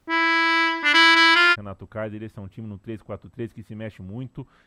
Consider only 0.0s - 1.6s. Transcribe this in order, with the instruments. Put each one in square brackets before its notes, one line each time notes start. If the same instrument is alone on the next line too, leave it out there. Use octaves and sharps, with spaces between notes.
[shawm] E4
D4
E4
E4
F4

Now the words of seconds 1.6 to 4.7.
Renato Kaiser, esse é um time no 3-4-3 que se mexe muito.